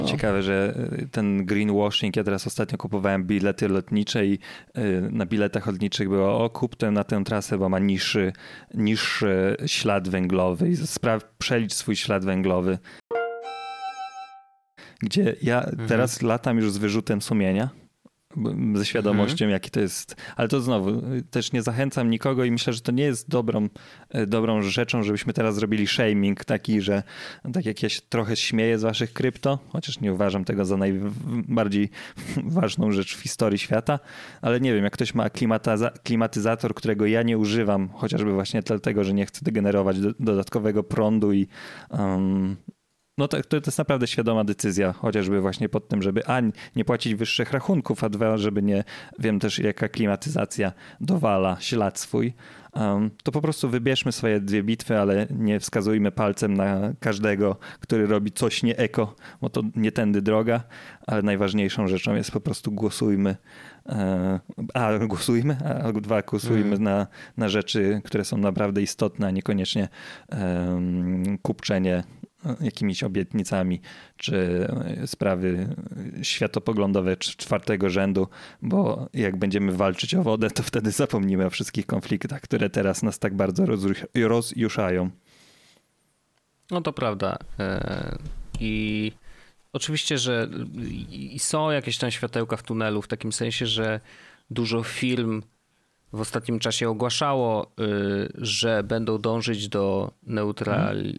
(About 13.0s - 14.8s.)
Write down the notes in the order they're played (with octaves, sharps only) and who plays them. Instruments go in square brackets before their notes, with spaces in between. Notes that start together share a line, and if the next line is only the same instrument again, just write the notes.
[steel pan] A#4 F5
[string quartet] G5 E6